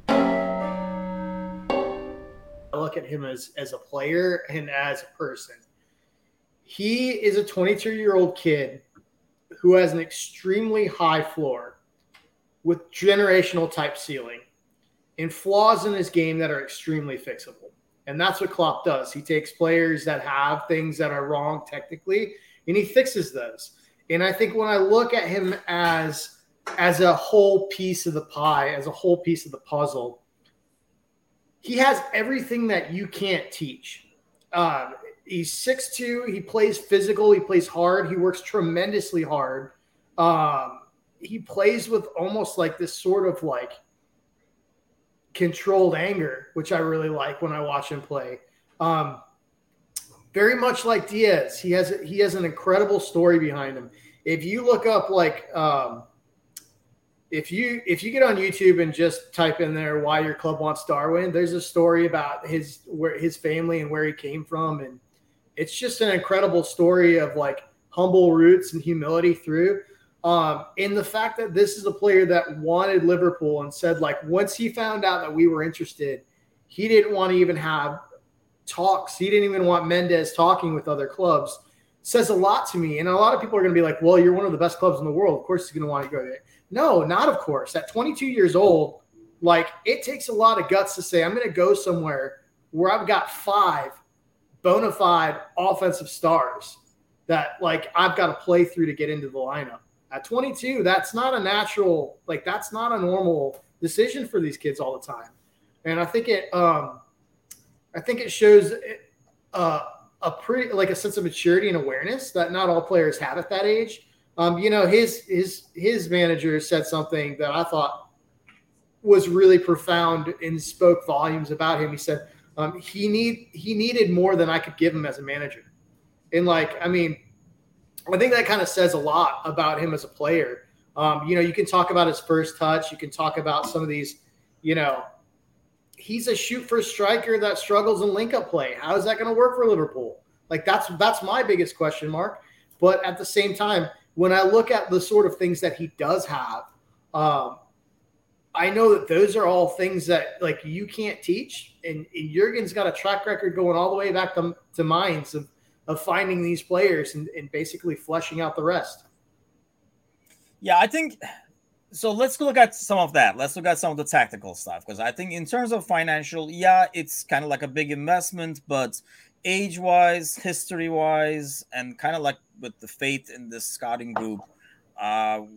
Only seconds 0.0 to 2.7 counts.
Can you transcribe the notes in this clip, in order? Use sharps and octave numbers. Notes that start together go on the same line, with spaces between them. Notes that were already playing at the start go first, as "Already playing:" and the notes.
F#3 G3 A#3 C4 C#4 E5
D#4 D5
C4 G4 C#5 D5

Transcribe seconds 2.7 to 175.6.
look at him as as a player and as a person, he is a 22 year old kid who has an extremely high floor with generational type ceiling and flaws in his game that are extremely fixable. And that's what Klopp does. He takes players that have things that are wrong technically and he fixes those. And I think when I look at him as as a whole piece of the pie, as a whole piece of the puzzle, he has everything that you can't teach. Uh, he's 6'2, he plays physical, he plays hard, he works tremendously hard. Um, he plays with almost like this sort of like controlled anger, which I really like when I watch him play. Um, very much like Diaz, he has he has an incredible story behind him. if you look up like um, if you if you get on YouTube and just type in there why your club wants Darwin, there's a story about his where his family and where he came from, and it's just an incredible story of like humble roots and humility through. Um, and the fact that this is a player that wanted Liverpool and said like once he found out that we were interested, he didn't want to even have talks. He didn't even want Mendes talking with other clubs. Says a lot to me. And a lot of people are going to be like, well, you're one of the best clubs in the world. Of course, he's going to want to go there. No, not of course. At 22 years old, like it takes a lot of guts to say, I'm going to go somewhere where I've got five bona fide offensive stars that like I've got to play through to get into the lineup. At 22, that's not a natural, like that's not a normal decision for these kids all the time. And I think it, um, I think it shows uh, a pretty like a sense of maturity and awareness that not all players have at that age. Um, you know, his his his manager said something that I thought was really profound and spoke volumes about him. He said um, he need he needed more than I could give him as a manager, and like I mean, I think that kind of says a lot about him as a player. Um, you know, you can talk about his first touch, you can talk about some of these, you know, he's a shoot for striker that struggles in link up play. How is that going to work for Liverpool? Like that's that's my biggest question mark. But at the same time, when I look at the sort of things that he does have, um, I know that those are all things that like you can't teach. And, and Jurgen's got a track record going all the way back to, to Mainz of, of finding these players and, and basically fleshing out the rest. Yeah, I think so let's look at some of that. Let's look at some of the tactical stuff because I think in terms of financial, yeah, it's kind of like a big investment, but age-wise, history-wise, and kind of like with the faith in this scouting group, uh,